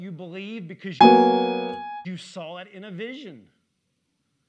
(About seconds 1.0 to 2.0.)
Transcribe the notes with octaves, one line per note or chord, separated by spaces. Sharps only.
F#3 A#3 B3 G#5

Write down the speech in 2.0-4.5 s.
you saw it in a vision.